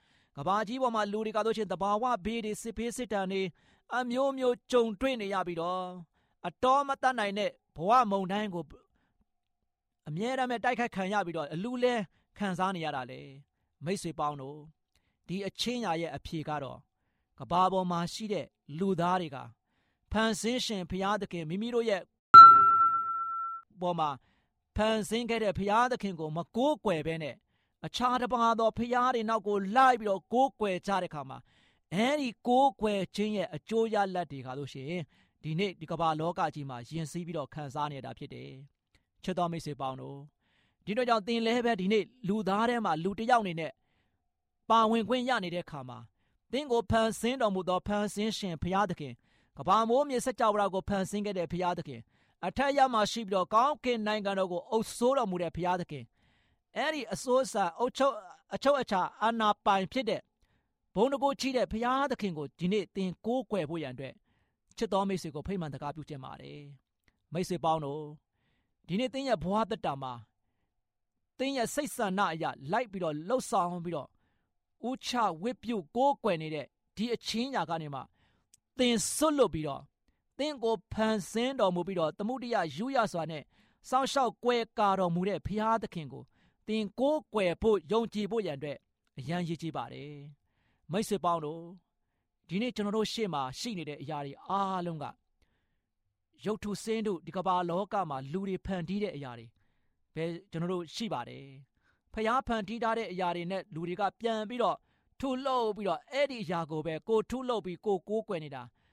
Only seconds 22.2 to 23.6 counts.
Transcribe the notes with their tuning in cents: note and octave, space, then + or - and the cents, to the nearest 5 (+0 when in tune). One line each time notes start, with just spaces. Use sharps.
E6 +35